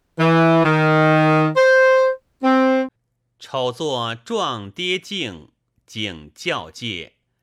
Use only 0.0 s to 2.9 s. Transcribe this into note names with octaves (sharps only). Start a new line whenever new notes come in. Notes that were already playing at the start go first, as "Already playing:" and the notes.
E3
D#3
C5
C4